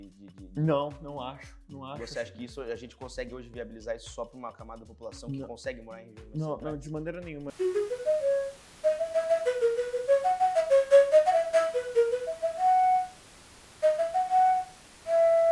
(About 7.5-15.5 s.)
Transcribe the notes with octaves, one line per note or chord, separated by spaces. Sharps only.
F#4
G#4
B4
D#5
C#5
D#5
E5
E5
E5
B4
A#4
B4
B4
C#5
F#5
F#5
E5
C#5
C#5
D#5
F#5
E5
E5
B4
A#4
B4
E5
E5
F#5
D#5
E5
F#5
F#5
E5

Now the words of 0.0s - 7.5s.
de- de- não, não acho. Não acho. Você acha que isso a gente consegue hoje viabilizar isso só para uma camada da população que Não. consegue morar em regiões Não, não, de maneira nenhuma.